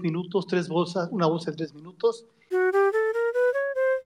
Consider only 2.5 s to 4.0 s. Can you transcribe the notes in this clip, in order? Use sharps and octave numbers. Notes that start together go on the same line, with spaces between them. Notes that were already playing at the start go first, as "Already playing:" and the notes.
F#4
G4
A4
A#4
B4
C#5
C5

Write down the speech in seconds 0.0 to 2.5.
minutos, tres bolsas, una bolsa de tres minutos,